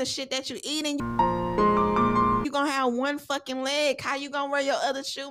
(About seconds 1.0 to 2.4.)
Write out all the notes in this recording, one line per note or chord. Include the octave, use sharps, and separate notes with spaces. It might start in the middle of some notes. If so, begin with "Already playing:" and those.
Already playing: A#2
F3 A#5
G#3 C6
D6
A#2 D6
C6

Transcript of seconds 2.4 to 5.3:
you gonna have one fucking leg. How you gonna wear your other shoe,